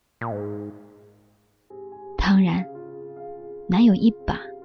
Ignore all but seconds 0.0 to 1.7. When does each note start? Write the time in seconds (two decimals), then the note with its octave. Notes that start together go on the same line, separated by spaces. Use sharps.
0.21 A#2
0.31 G#2